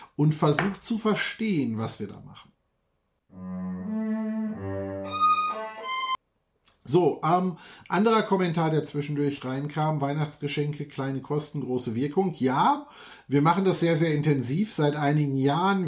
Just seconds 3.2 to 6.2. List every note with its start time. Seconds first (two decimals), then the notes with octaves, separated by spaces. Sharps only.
3.32 F#2
3.86 A3
4.54 G2
5.06 D#6
5.52 A3
5.82 C6